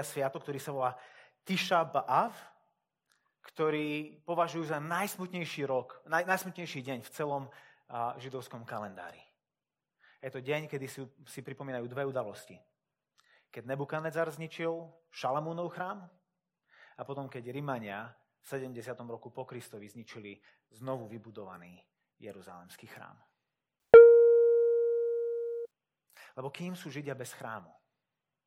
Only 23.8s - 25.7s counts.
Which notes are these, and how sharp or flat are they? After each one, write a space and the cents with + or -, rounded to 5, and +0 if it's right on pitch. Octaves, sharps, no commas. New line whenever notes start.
A#4 +10